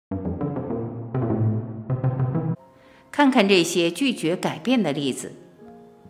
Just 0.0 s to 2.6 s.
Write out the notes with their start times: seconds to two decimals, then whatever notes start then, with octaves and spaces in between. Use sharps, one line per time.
0.11 G2
0.25 F2
0.41 D3
0.56 C3
0.70 A#2
1.14 C3
1.22 A#2
1.30 A2
1.90 C3
2.04 C3
2.19 C3
2.35 E3